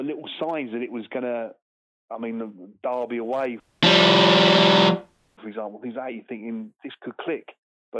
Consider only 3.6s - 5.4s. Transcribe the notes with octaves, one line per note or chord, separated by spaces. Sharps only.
F3 G3